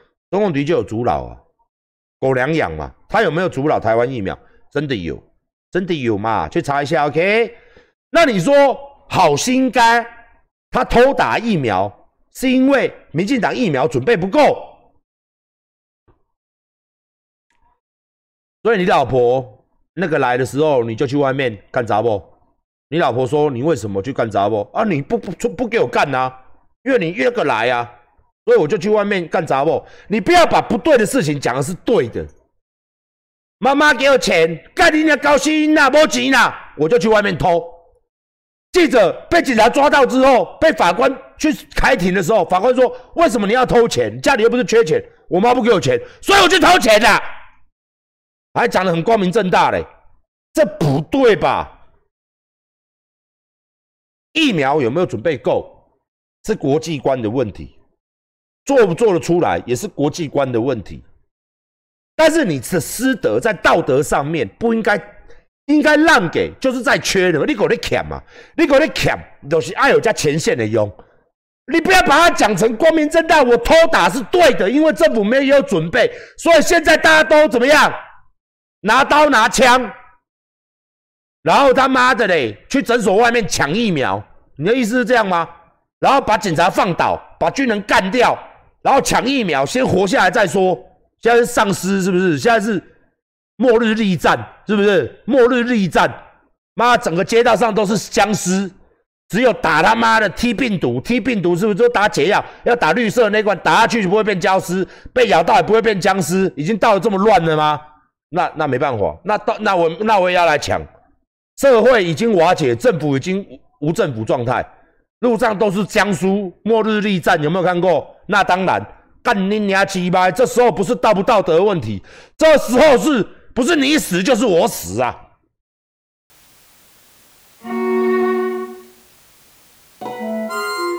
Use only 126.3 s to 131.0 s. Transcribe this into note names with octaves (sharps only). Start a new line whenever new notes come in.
A#3 F#4
B4 F#5
A3
G#4 C6 F6
F4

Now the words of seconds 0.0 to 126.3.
中共的确有阻扰啊，狗粮养嘛。他有没有阻扰台湾疫苗？真的有，真的有嘛？去查一下，OK？那你说好心肝，他偷打疫苗，是因为民进党疫苗准备不够？所以你老婆那个来的时候，你就去外面干杂不？你老婆说你为什么去干杂不？啊，你不不不不给我干呐？因为你约个来啊，所以我就去外面干杂不？你不要把不对的事情讲的是对的。妈妈给我钱，干你娘高兴呐，没钱呐，我就去外面偷。记者被警察抓到之后，被法官去开庭的时候，法官说为什么你要偷钱？家里又不是缺钱，我妈不给我钱，所以我去偷钱啦。还讲得很光明正大嘞，这不对吧？疫苗有没有准备够，是国际观的问题；做不做得出来，也是国际观的问题。但是你的师德在道德上面不应该，应该让给就是在缺的。你搞的欠嘛？你搞的欠，都是爱有加前线的用。你不要把它讲成光明正大，我偷打是对的，因为政府没有准备，所以现在大家都怎么样？拿刀拿枪，然后他妈的嘞，去诊所外面抢疫苗，你的意思是这样吗？然后把警察放倒，把军人干掉，然后抢疫苗，先活下来再说。现在是丧尸是不是？现在是末日力战是不是？末日力战，妈，整个街道上都是僵尸，只有打他妈的 T 病毒，T 病毒是不是就打解药？要打绿色那罐，打下去就不会变僵尸，被咬到也不会变僵尸。已经到了这么乱了吗？那那没办法，那到那我那我也要来抢，社会已经瓦解，政府已经无政府状态，路上都是江苏末日力战，有没有看过？那当然，干你娘鸡巴！这时候不是道不道德问题，这时候是不是你死就是我死啊？